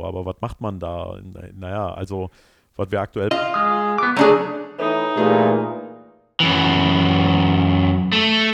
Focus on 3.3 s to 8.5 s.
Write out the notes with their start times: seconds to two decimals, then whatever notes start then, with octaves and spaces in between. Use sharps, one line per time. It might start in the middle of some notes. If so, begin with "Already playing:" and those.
3.31 F4 D#5
3.54 G#3 D#6
3.98 B3 D6
4.16 F#3 A3 D4 G#4 C#5 A#5
4.79 A2 E3 D#4
5.17 G2 A#2 E3 A3 G#4
6.40 F#2 E3
8.13 A3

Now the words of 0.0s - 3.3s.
Aber was macht man da? Naja, also Was wir aktuell